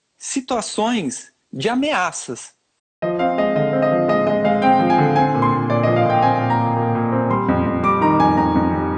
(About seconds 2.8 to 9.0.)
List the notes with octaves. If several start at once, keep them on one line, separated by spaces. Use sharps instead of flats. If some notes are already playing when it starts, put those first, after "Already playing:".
F3 D#5
C4 F5
G#3 D#5
D3 D#5
C4
D#5
F3
G#3 D#5
G#3 D#5
G#3 F5
C4 G5
F3
G#5
D3
C4 G#5
A#2
C6
A#2
A#2 D5
D#5
F3
F5
A#2 G5
C4 G#5
A#2
A#5
A#2
A#2
A#2
C4
G3 C6
F2
F2
G3 D6
D#3 A#5
F2 G#5
F2 A#5
F2
G3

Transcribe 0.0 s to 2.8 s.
situações de ameaças.